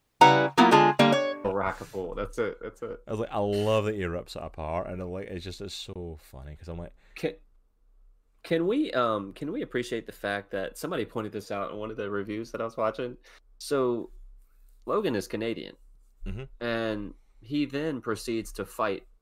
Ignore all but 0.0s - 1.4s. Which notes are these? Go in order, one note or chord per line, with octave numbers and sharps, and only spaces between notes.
C#3 G3 E4 B4 F#5 A#5
F#3 A#3 B3 E4 F4
D3 G#3 F4 G#4 A5
D3 G3 A#3
C#5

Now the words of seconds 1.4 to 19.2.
Barakapool. That's it. That's it. I was like, I love that he rips it apart, and I'm like, it's just it's so funny because I'm like, Can can we um can we appreciate the fact that somebody pointed this out in one of the reviews that I was watching? So Logan is Canadian, Mhm. and he then proceeds to fight